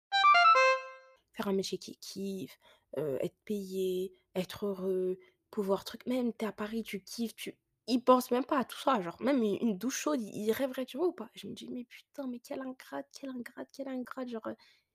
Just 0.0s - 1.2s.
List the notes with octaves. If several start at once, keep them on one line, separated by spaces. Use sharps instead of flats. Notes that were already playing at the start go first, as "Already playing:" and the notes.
G5
D6
F5
E6
C5